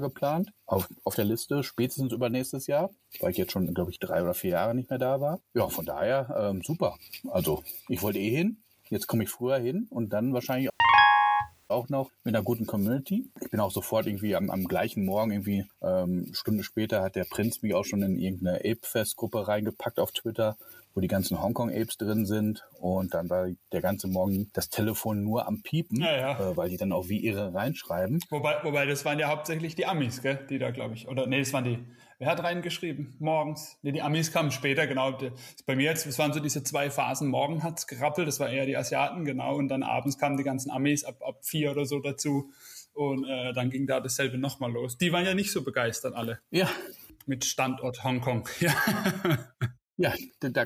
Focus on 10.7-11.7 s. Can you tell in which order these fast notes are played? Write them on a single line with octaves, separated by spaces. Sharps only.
A#5 C6 C#6 G#5 G#6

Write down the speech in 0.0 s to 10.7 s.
geplant. Auf, auf der Liste spätestens über nächstes Jahr, weil ich jetzt schon, glaube ich, drei oder vier Jahre nicht mehr da war. Ja, von daher ähm, super. Also ich wollte eh hin. Jetzt komme ich früher hin und dann wahrscheinlich